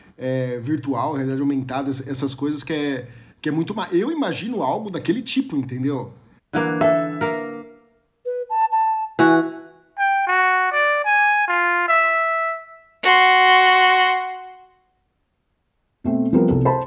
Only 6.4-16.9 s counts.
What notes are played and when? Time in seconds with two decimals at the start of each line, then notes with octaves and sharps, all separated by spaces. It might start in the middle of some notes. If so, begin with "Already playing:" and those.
6.53 D3 E3 A#3
6.81 A4 E5
7.21 A#3 A#4
8.25 B4
8.50 A5
8.71 A5
9.19 E3 F#4 G#5
9.98 G5
10.27 F#4
10.72 D5
11.05 G#5
11.48 F4
11.88 E5
13.03 F#4 C6
16.04 B2 A3 C4
16.33 F3 G3 B3 C4 A#4
16.48 C2 A4
16.65 C5 A5 B5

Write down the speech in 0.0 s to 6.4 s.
é, virtual, realidade aumentada, essas coisas que é, que é muito. Eu imagino algo daquele tipo, entendeu?